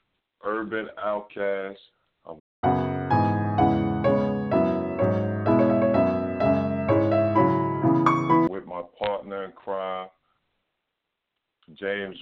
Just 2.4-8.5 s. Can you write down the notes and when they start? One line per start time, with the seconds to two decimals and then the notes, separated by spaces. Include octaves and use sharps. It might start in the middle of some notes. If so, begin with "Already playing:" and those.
2.63 F#2 C#3 F#3 B3 F#5
3.10 G#2 E3 B3 G#5
3.58 E2 C#3 G#3 E4 F#5
4.04 C#3 G#3 B3 C#5
4.51 F#2 F#3 B3 E4 E5
4.99 G#2 F#3 C#4 C#5
5.46 B2 G#3 B3 E4 E5
5.59 C#5
5.70 E5
5.82 C#5
5.93 F#2 F#3 B3 E5
6.40 F#2 C#3 G#3 E5
6.88 G#2 G#3 C#4 E4 C#5
7.12 E5
7.35 C#3 F#3 C#4 E4 B5
7.82 C#3 E3 B3 E4
8.06 C#6
8.29 E3 B3 E4 B5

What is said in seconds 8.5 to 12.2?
with my partner in crime, James